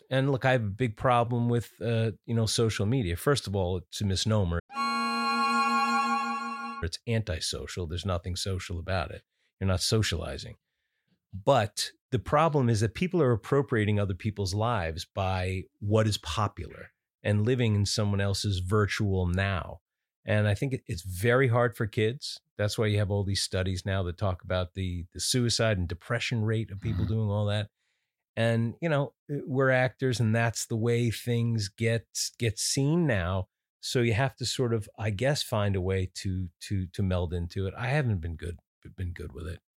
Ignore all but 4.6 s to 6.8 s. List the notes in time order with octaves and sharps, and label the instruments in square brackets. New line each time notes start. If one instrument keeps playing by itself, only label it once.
[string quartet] A#3 G#5 C#6 F6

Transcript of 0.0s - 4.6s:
And look, I have a big problem with uh, you know social media. First of all, it's a misnomer.